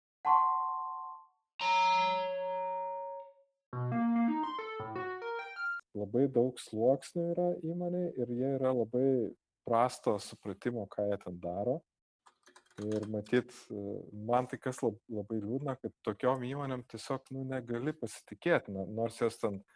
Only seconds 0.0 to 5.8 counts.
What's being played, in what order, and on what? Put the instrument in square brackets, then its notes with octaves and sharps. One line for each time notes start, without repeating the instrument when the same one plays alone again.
[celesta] F#5 A5 C6 C#6
[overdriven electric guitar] C#5 A#5
[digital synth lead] B2
A#3
A#3
D#4
C6
A4
A2
F#4
A#4
G5
F6